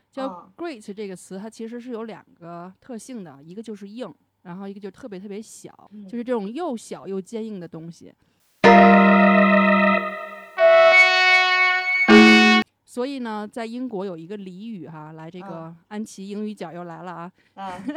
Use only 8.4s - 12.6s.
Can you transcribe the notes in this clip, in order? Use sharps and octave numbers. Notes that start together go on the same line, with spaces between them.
G3 F4 A#4 D#5 E5
F#4 E5
C#7
A3 E4 F#4 G#4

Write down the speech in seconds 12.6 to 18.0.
所以呢，在英国有一个俚语哈，来这个安琪英语角又来了啊，啊，